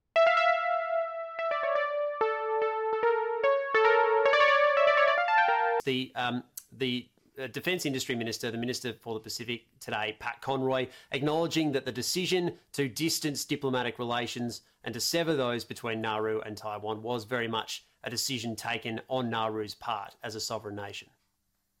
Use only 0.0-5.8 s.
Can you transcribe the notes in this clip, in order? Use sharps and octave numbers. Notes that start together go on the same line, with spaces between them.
E5
F5
E5
E5
D5
C#5
D5
A4
A4
A4
A#4
C#5
A4
A#4
C#5
D5
C#5
D5
C#5
D5
E5
D5
C#5
D5
F5
A5
G5
A#4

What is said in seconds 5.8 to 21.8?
The um, the uh, Defence Industry Minister, the Minister for the Pacific today, Pat Conroy, acknowledging that the decision to distance diplomatic relations and to sever those between Nauru and Taiwan was very much a decision taken on Nauru's part as a sovereign nation.